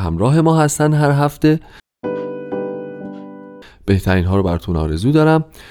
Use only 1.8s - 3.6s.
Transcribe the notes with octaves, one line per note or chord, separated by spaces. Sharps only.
D3 G3 B3 D#4 G4 B4
D3 G3 B3 D#4 G4 B4
G3 B3 D4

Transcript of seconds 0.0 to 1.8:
همراه ما هستن هر هفته.